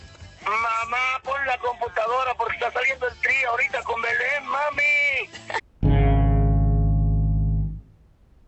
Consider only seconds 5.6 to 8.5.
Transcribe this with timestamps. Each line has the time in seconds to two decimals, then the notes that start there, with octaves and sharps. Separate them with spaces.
5.83 G#1 C#3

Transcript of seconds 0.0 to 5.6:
Mamá, pon la computadora porque está saliendo el tri ahorita con Belén, mami.